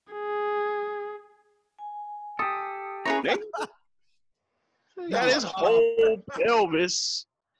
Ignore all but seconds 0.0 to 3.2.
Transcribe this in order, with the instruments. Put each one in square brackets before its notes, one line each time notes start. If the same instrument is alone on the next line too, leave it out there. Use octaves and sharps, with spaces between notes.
[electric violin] G#4
[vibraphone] G#5
[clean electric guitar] G4 A4 [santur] D#6
[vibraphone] C#4 [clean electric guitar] E4 A#5 [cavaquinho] G#4 B4 C#5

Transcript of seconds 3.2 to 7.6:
nigga? He got his whole pelvis.